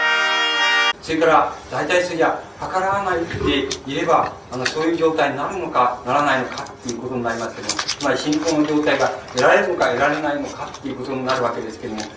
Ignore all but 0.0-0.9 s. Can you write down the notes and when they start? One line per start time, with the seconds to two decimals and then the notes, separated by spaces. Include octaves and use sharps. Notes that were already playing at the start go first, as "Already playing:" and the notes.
Already playing: G3 A#3 D#4 G4 A#4
0.52 A#3 D4 G4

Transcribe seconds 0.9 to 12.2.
それから大体それじゃ計らわないでいればあのそういう状態になるのかならないのかっていうことになりますけども。つまり信仰の状態が得られるのか得られないのかっていうことになるわけですけども。